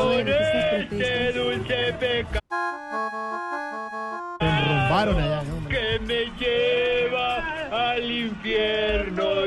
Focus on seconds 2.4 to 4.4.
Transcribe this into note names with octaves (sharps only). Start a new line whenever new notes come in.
F4 G#5
D4
A3
A3
F4
D4
A3
A3
F4